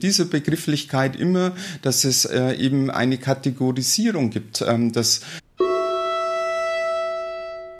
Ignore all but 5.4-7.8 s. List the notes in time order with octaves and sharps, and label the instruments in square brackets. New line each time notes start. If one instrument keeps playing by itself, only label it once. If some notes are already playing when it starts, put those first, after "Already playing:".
[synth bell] F#4 [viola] E5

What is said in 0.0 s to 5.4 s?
dieser Begrifflichkeit immer, dass es äh, eben eine Kategorisierung gibt, ähm, dass